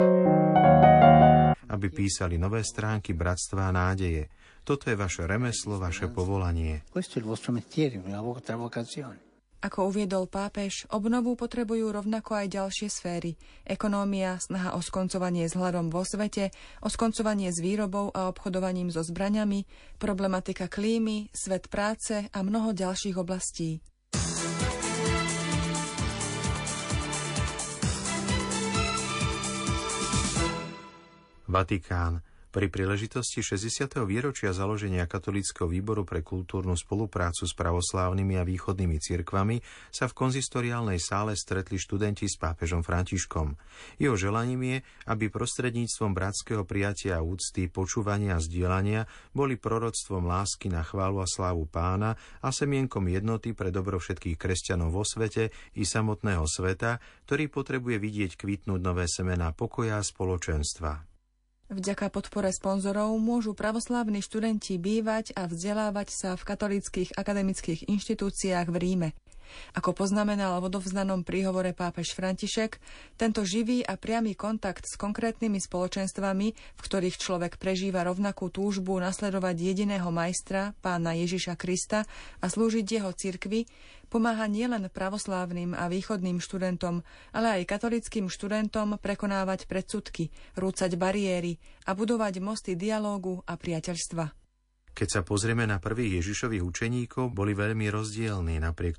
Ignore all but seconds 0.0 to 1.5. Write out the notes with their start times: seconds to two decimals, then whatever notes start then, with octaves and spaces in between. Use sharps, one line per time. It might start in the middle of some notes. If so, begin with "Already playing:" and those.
Already playing: F#3 C5 D#5
0.25 D#3
0.56 F#5
0.64 D#2 C#5 F5
0.83 D#5 F#5
1.02 D#2 C#5 F5
1.21 D#5 F#5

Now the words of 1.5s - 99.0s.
aby písali nové stránky bratstva a nádeje. Toto je vaše remeslo, vaše povolanie. Questo è il vostro mestiere, la vostra vocazione. Ako uviedol pápež, obnovu potrebujú rovnako aj ďalšie sféry. Ekonómia, snaha o skoncovanie s hľadom vo svete, o skoncovanie s výrobou a obchodovaním so zbraňami, problematika klímy, svet práce a mnoho ďalších oblastí. Vatikán. Pri príležitosti 60. výročia založenia Katolického výboru pre kultúrnu spoluprácu s pravoslávnymi a východnými cirkvami sa v konzistoriálnej sále stretli študenti s pápežom Františkom. Jeho želaním je, aby prostredníctvom bratského prijatia a úcty, počúvania a zdieľania boli proroctvom lásky na chválu a slávu pána a semienkom jednoty pre dobro všetkých kresťanov vo svete i samotného sveta, ktorý potrebuje vidieť kvitnúť nové semená pokoja a spoločenstva. Vďaka podpore sponzorov môžu pravoslávni študenti bývať a vzdelávať sa v katolických akademických inštitúciách v Ríme. Ako poznamenal v odovznanom príhovore pápež František, tento živý a priamy kontakt s konkrétnymi spoločenstvami, v ktorých človek prežíva rovnakú túžbu nasledovať jediného majstra, pána Ježiša Krista a slúžiť jeho cirkvi, pomáha nielen pravoslávnym a východným študentom, ale aj katolickým študentom prekonávať predsudky, rúcať bariéry a budovať mosty dialógu a priateľstva. Keď sa pozrieme na prvých Ježišových učeníkov, boli veľmi rozdielní, napriek